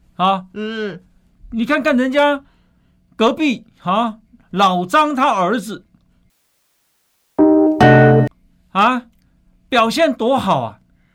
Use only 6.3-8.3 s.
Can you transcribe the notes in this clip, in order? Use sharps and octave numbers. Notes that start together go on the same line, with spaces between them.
D#4 G4
C3 A3 D4 F#4 A4 D#5 G5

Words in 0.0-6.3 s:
啊，嗯，你看看人家隔壁啊，老张他儿子